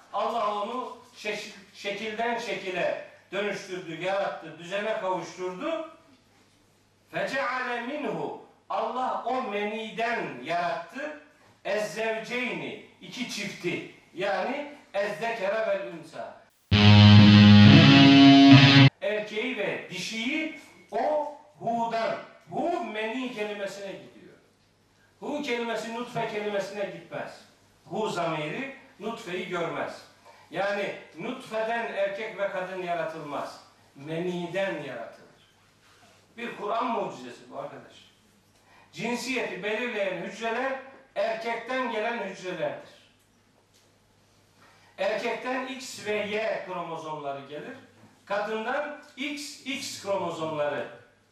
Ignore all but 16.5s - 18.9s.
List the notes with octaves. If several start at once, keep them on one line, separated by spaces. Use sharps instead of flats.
G#2
G#2
C#3
E3
C#3
B2
C#3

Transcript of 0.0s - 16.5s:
Allah onu şekil, şekilden şekile dönüştürdü, yarattı, düzene kavuşturdu. Feceale minhu. Allah o meniden yarattı. Ezzevceyni. iki çifti. Yani ezzekere vel unsa.